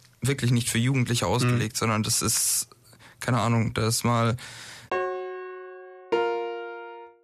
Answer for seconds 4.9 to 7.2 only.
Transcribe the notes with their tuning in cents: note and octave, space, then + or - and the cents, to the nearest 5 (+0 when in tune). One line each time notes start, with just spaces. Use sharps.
F#4 +0 C#5 -40
F4 +5 A#4 +0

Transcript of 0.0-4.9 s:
wirklich nicht für Jugendliche ausgelegt, mhm. sondern das ist, keine Ahnung, da ist mal,